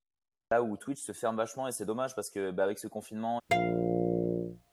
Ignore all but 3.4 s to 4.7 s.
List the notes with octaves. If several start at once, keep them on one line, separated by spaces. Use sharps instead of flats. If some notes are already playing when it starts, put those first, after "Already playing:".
A#1 F5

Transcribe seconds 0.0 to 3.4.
là où Twitch se ferme vachement et c'est dommage parce que bah, avec ce confinement,